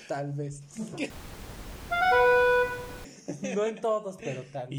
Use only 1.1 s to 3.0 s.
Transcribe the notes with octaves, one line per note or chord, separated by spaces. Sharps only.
F5
F#5
B4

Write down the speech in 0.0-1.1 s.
Tal vez.